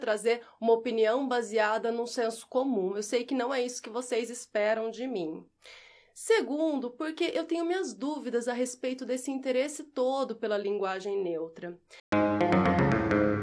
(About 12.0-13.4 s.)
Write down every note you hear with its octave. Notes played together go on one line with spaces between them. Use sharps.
G#2 G#3
F3
F#2 F#3
F2 F3
C#2 C#3
A2
G#2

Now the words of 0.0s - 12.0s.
Trazer uma opinião baseada num senso comum. Eu sei que não é isso que vocês esperam de mim. Segundo, porque eu tenho minhas dúvidas a respeito desse interesse todo pela linguagem neutra.